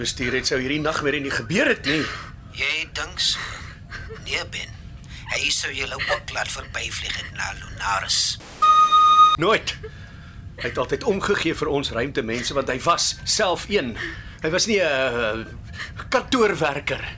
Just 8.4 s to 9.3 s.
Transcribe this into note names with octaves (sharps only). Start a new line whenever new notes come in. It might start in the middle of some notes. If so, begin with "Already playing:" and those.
D#6